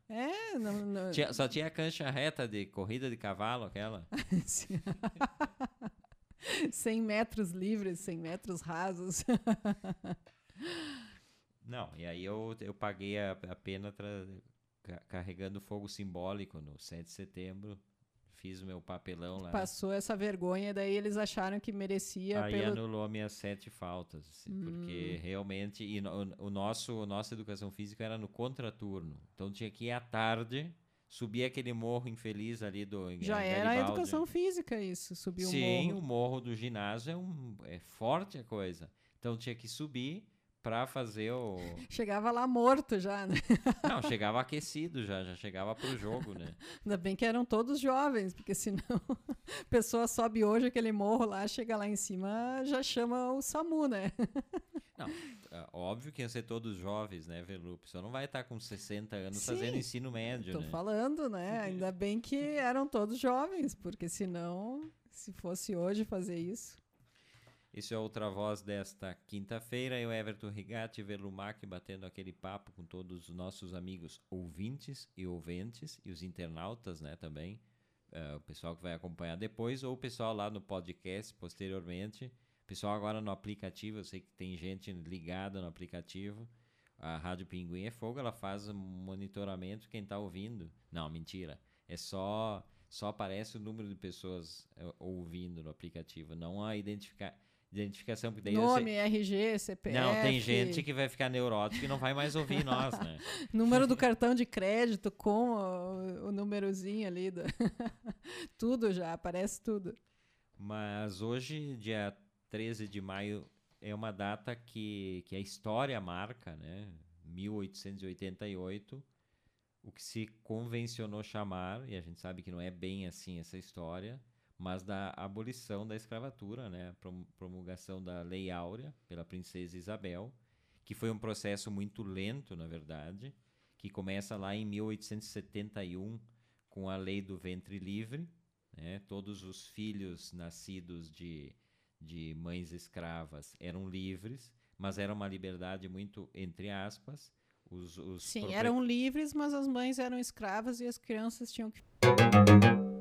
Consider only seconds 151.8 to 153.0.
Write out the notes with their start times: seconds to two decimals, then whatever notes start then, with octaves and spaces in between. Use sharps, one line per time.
152.03 B2
152.18 A#2
152.32 G#2
152.47 G#2
152.62 A#2